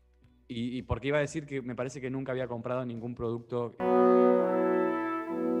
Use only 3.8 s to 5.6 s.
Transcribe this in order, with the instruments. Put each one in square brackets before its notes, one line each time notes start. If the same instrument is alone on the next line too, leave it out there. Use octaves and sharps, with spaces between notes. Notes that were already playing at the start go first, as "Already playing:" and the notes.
Already playing: [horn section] B2 F#3 B3
E4 A4
A2 F#3 B3 E4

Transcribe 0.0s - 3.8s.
Y, y porque iba a decir que me parece que nunca había comprado ningún producto